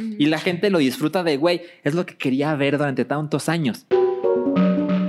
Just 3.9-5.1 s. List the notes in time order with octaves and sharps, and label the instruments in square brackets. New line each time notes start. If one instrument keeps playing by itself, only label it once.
[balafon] F#4 [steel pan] G4 B4
[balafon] F#4 [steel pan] A#4 C#5
[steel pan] B3
C#4
[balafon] F#3 [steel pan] D4
[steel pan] D4
[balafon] F#3